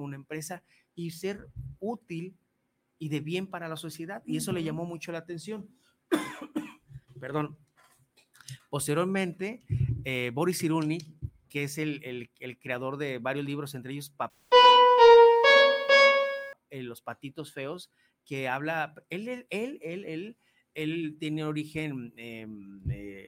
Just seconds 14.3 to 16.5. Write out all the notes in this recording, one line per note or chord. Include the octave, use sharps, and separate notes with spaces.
B4
A#4
C#5
C#5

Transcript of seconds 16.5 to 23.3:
eh, Los Patitos Feos, que habla, él, él, él, él, él tiene origen em,